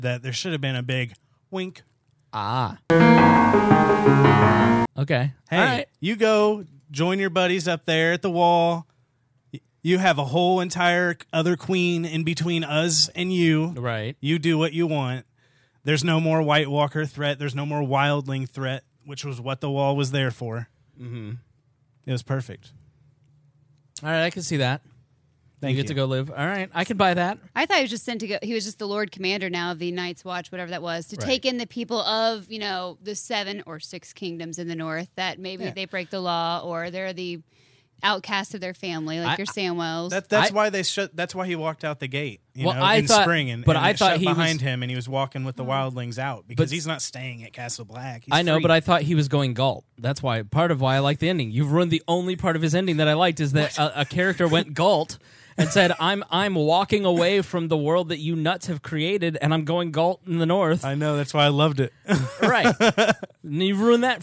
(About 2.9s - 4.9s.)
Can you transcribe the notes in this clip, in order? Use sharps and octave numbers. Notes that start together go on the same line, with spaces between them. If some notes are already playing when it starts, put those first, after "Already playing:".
Already playing: E3
A#3
G#1
G#1
G#3
D#3
G#3
C#3
G#2
A#1
A#3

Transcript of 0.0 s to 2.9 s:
that, there should have been a big wink. Ah.